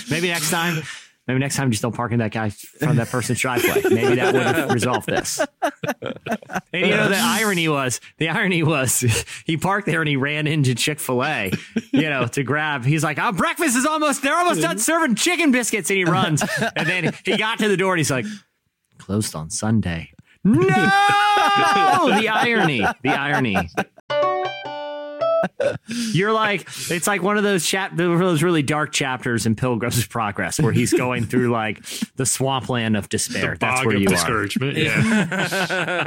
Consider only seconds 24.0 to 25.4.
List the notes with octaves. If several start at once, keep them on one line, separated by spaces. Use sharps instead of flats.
D4
F#4
G5
D4
E5